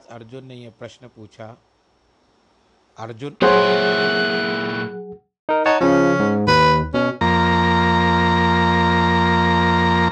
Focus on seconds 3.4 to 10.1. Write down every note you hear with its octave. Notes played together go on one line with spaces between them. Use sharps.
A#2 F#3 E4 G#4 C5 C#5 F#5 F#6
D#4 A#4
D#4 C#5 F#5 A5
C#3 F3 C#4
G#2
D#2 B4
B2 C#4
F2 A#3 A#5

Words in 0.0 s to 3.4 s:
अर्जुन ने यह प्रश्न पूछा, अर्जुन